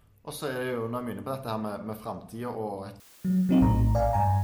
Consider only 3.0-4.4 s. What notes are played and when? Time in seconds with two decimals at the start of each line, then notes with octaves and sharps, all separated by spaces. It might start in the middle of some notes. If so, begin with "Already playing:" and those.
3.25 F#3
3.49 F#3 C4 D#4
3.61 A#1 A2 A#5
3.95 D5 F5 G#5
4.13 G2 G#5 A#5